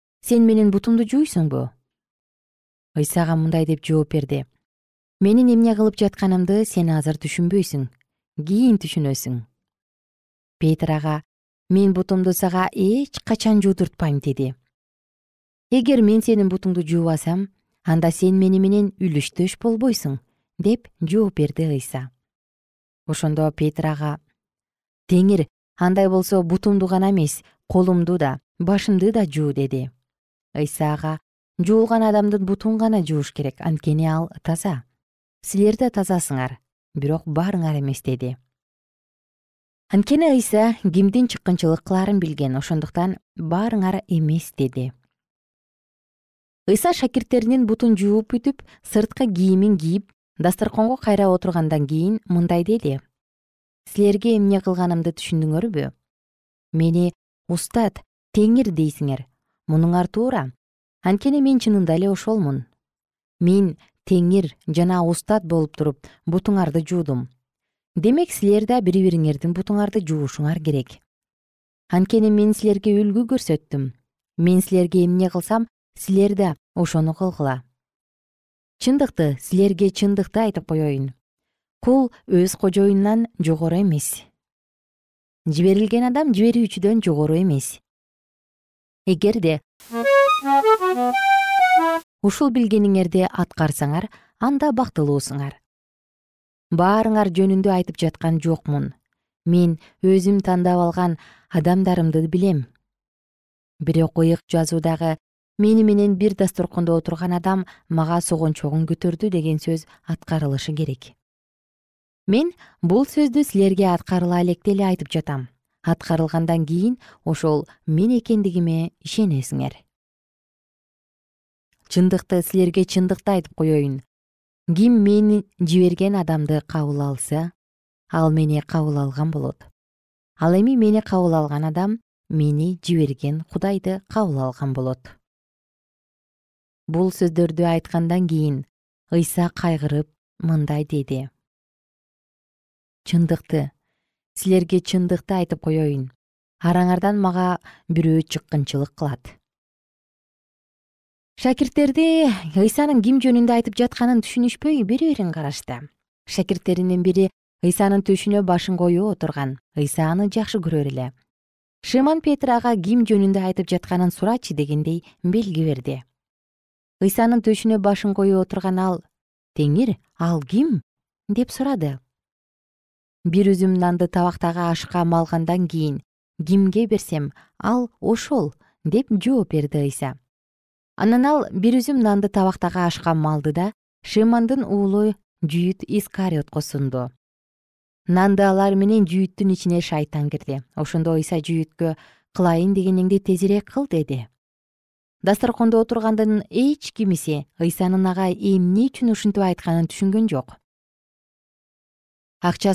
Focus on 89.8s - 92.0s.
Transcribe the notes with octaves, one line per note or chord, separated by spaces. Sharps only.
A#3
C#5
D#6
C#4
A4
F#4
B3
G5
F#5
E4